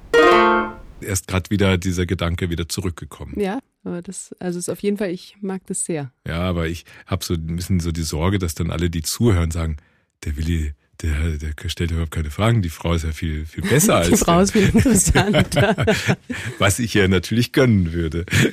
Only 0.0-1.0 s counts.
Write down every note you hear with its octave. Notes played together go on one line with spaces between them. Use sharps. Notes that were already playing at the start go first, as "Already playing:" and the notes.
A3 D#4 F4 A#4 C5